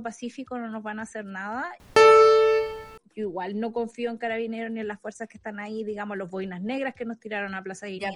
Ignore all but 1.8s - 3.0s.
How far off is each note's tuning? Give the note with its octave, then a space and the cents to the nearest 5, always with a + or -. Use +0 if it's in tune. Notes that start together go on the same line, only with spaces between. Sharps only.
A4 +0 D5 +0